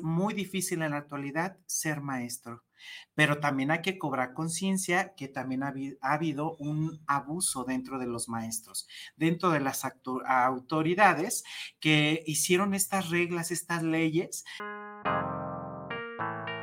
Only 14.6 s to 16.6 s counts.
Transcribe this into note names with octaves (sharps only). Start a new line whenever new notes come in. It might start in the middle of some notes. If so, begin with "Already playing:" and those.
Already playing: G#3 G#4
F2 C3 D#3 G3 G#3 G#4
A#3 A#4
A2 E3 A3
A#4